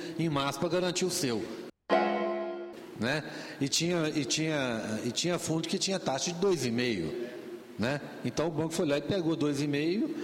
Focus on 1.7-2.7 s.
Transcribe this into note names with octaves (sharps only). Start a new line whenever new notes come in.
G#3 F4 A#4 E5 F#5